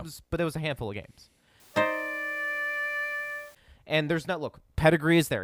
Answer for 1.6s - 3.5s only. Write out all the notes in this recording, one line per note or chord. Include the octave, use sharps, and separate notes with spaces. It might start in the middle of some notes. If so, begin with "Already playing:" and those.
D#4 C5 D5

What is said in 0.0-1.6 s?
It was, but there was a handful of games,